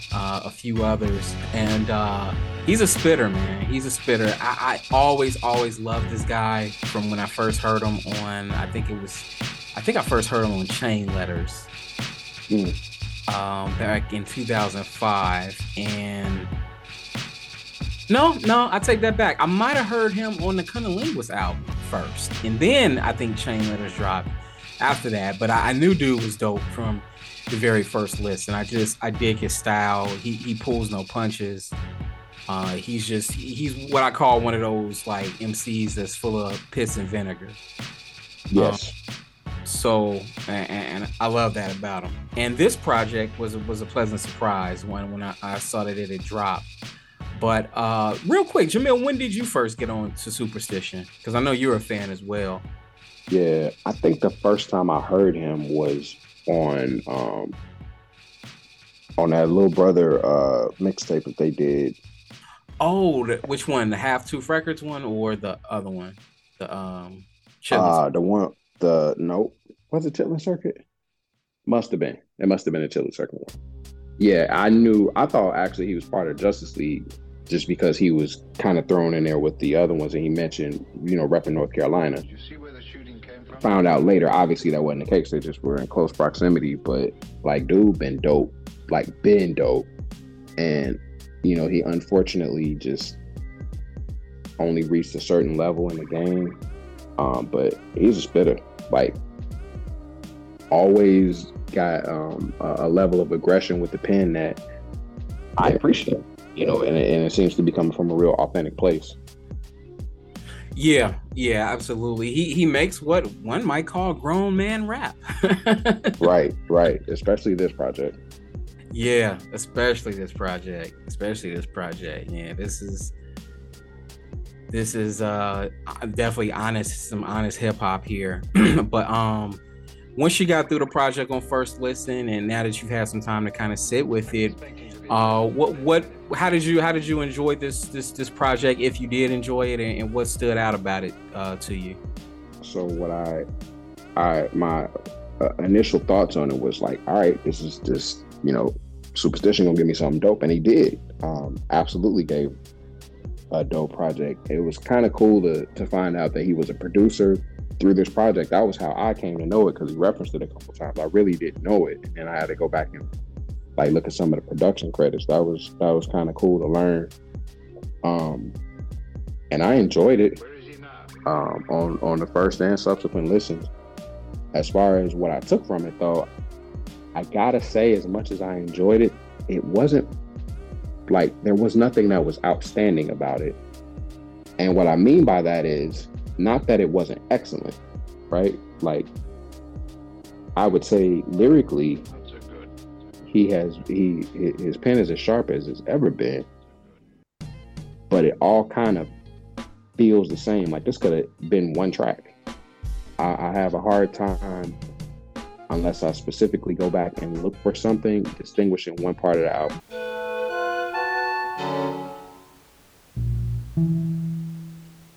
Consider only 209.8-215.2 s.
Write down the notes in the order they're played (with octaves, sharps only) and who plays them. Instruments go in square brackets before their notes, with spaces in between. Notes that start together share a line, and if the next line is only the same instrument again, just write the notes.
[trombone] A3 [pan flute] B4
[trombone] F4 [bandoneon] F#6
[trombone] F#4 [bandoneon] A5
[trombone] F#2 [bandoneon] D3 F#3 [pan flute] C#4
[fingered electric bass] A#1
E3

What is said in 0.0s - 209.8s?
uh, a few others. And uh, he's a spitter, man. He's a spitter. I, I always, always loved this guy from when I first heard him on, I think it was, I think I first heard him on Chain Letters Mm. um, back in 2005. And no, no, I take that back. I might have heard him on the CunninLynguists album first. And then I think Chain Letters dropped after that. But I, I knew dude was dope from the very first list. And I just, I dig his style. He, he pulls no punches. Uh, he's just, he's what I call one of those like MCs that's full of piss and vinegar. Yes. So, and, and I love that about him. And this project was was a pleasant surprise when when I, I saw that it had dropped. But uh, real quick, Jamil, when did you first get on to Supastition? Because I know you're a fan as well. yeah. I think the first time I heard him was on um on that little brother uh mixtape that they did. Oh, the, which one? The Half Tooth Records one or the other one? The um, Chillin' Uh the one the nope. Was it Chitlin Circuit? Must have been. It must have been a Chitlin Circuit one. Yeah, I knew I thought actually he was part of Justus League just because he was kind of thrown in there with the other ones and he mentioned, you know, repping North Carolina. Found out later, obviously that wasn't the case. They just were in close proximity. But like, dude, been dope, like been dope, and you know, he unfortunately just only reached a certain level in the game. Um, but he's a spitter, like always got um, a, level of aggression with the pen that I appreciate. You know, and and it seems to be coming from a real authentic place. Yeah, yeah, absolutely. He he makes what one might call grown man rap. Right, right. Especially this project. Yeah, especially this project. Especially this project. Yeah, this is this is uh definitely honest, some honest hip hop here. but um once you got through the project on first listen and now that you've had some time to kind of sit with it, uh what what how did you how did you enjoy this this this project if you did enjoy it and, and what stood out about it uh to you? so what i i my uh, initial thoughts on it was like all right this is just you know Supastition gonna give me something dope and he did. Um absolutely gave a dope project. It was kind of cool to to find out that he was a producer through this project. That was how i came to know it because he referenced it a couple times. I really didn't know it and i had to go back and like look at some of the production credits that was that was kind of cool to learn um and i enjoyed it um, on on the first and subsequent listens. As far as what I took from it, though, I gotta say, as much as I enjoyed it, it wasn't like there was nothing that was outstanding about it. And what I mean by that is not that it wasn't excellent, right? Like I would say lyrically, he has he his pen is as sharp as it's ever been, but it all kind of feels the same. Like this could have been one track. I, I have a hard time unless I specifically go back and look for something distinguishing one part of the album